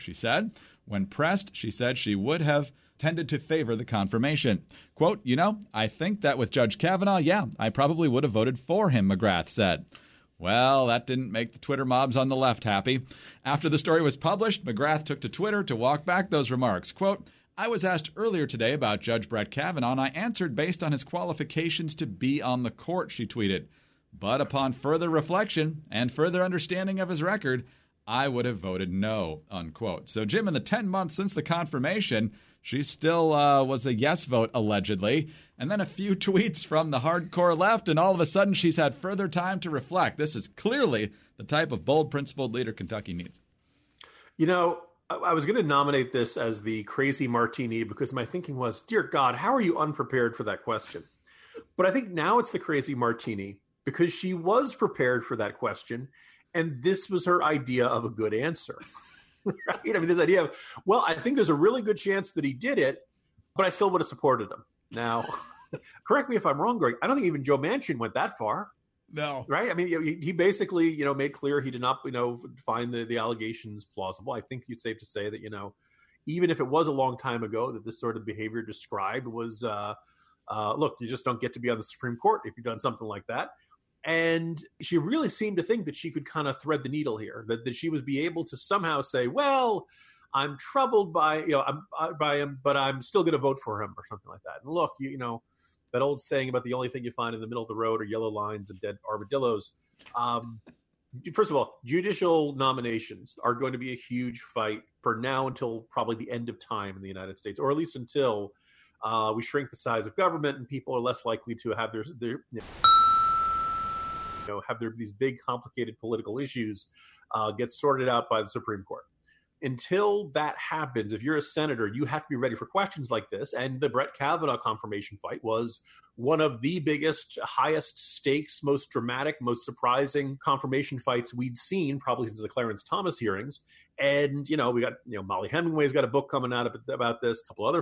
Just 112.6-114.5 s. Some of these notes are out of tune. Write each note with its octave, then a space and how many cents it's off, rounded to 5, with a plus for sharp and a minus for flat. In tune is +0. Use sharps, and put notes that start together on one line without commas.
E6 +15